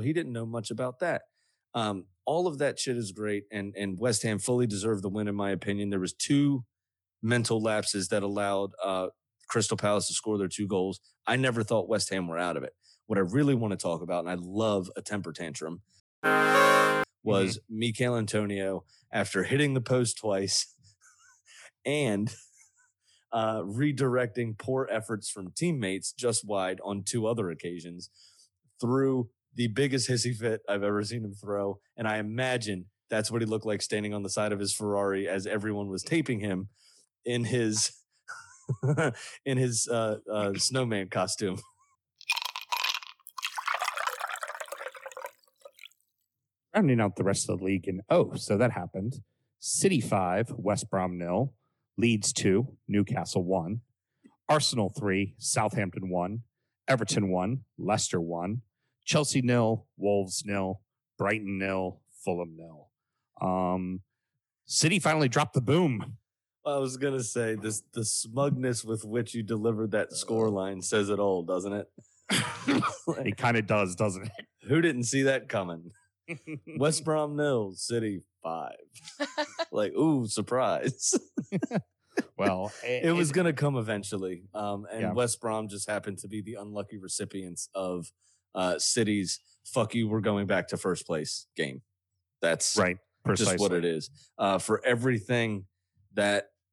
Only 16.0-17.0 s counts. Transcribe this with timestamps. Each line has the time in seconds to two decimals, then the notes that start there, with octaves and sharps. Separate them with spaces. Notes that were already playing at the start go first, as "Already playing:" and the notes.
16.24 D#3 G#3 C4
16.54 C#5